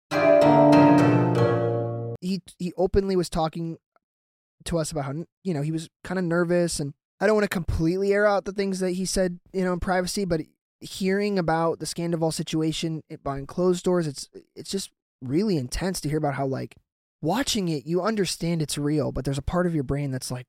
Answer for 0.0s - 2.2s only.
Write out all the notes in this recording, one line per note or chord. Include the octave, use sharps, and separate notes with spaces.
E4 F4 G4 G#4 D5
D3 A#3 E4
C#3 F3 G#4 A#4 C5
B2 F3 A4
A#2 C#4